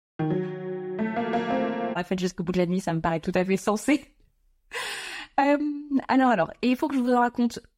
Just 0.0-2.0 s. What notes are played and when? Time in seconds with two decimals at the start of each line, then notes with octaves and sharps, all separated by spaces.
0.19 D#3
0.30 F#3
0.99 A3
1.16 A#3
1.33 A#3
1.50 C4